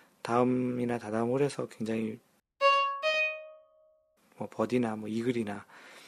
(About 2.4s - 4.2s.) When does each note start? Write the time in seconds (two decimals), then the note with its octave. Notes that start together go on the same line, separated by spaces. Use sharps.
2.61 C#5
3.04 D#5